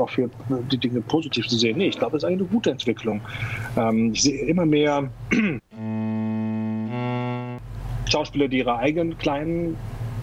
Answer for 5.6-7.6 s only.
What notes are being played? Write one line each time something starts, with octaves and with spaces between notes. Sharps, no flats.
A2
B2